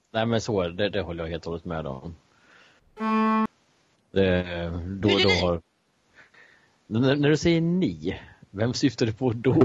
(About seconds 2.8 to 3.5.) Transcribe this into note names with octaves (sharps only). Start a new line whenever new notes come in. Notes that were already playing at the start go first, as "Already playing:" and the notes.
A3